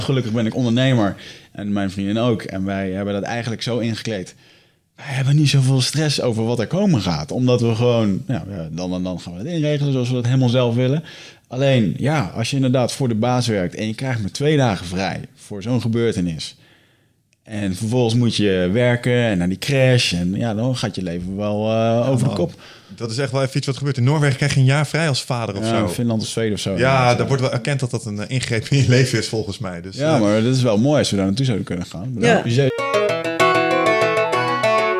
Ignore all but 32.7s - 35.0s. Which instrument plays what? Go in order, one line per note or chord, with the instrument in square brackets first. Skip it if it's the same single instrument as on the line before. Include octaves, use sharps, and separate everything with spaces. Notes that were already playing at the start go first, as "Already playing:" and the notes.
Already playing: [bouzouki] A#4
C#4
G#3
E3
E3
E3 F#4
E3
C4
A3
E3
E3
B2 F#4
C#4
A3
F#3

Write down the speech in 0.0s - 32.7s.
gelukkig ben ik ondernemer en mijn vriendin ook. En wij hebben dat eigenlijk zo ingekleed. Wij hebben niet zoveel stress over wat er komen gaat. Omdat we gewoon, dan en dan gaan we het inregelen zoals we dat helemaal zelf willen. Alleen, ja, als je inderdaad voor de baas werkt en je krijgt maar twee dagen vrij voor zo'n gebeurtenis. En vervolgens moet je werken en naar die crash. En ja, dan gaat je leven wel eh, over de kop. Dat is echt wel even iets wat gebeurt. In Noorwegen krijg je een jaar vrij als vader of Ja, zo. Finland of Zweden of zo. Ja, daar wordt wel erkend dat dat een eh, ingreep in je leven is volgens mij. Dus, Ja, eh, maar dat is wel mooi als we daar naartoe zouden kunnen gaan. Ja. Je